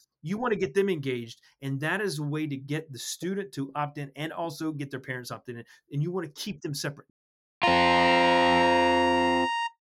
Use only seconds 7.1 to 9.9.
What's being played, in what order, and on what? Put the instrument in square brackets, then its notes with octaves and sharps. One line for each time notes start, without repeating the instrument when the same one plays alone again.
[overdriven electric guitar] C4 F4 [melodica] A#5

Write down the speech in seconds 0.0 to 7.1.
you want to get them engaged, and that is a way to get the student to opt in and also get their parents opted in. And you want to keep them separate.